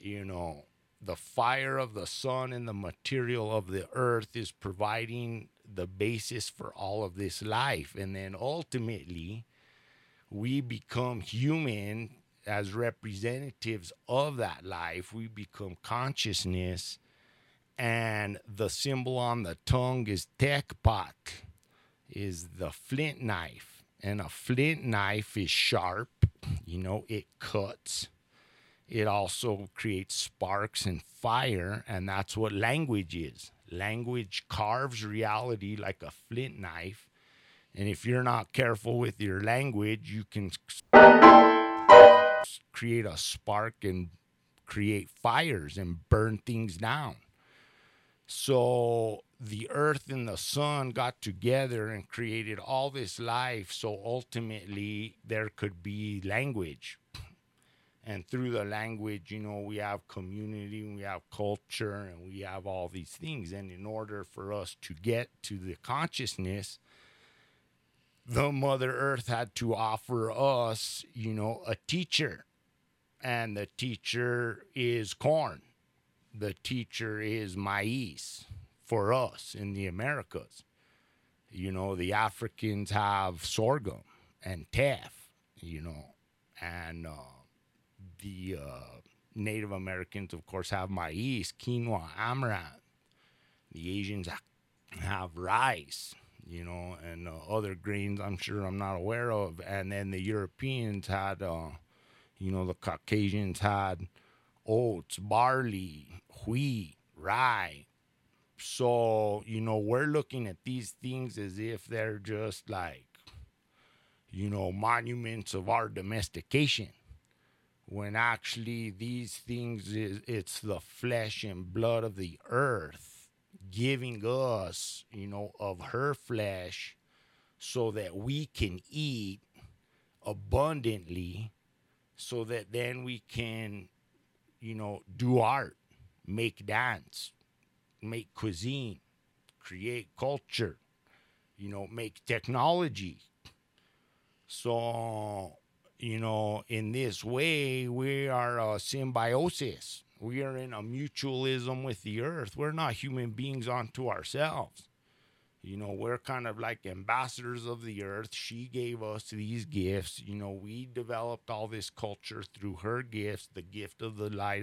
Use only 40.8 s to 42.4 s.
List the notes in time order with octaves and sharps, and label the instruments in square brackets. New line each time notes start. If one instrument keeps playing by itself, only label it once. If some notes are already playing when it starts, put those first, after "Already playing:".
[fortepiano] B3 G4 A4 D#5 A#5 F#6
E4 A4 G5 C6
B4 D#5 G5 B5 C6